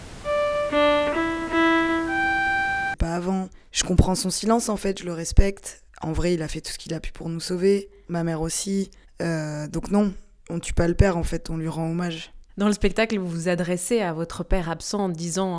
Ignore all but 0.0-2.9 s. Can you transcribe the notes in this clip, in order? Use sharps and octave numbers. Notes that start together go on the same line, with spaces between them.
D5
D4
E4
E4
G5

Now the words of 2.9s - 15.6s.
pas avant. Je comprends son silence en fait, je le respecte. En vrai, il a fait tout ce qu'il a pu pour nous sauver. Ma mère aussi. Euh, donc non, on tue pas le père en fait, on lui rend hommage. Dans le spectacle, vous vous adressez à votre père absent en disant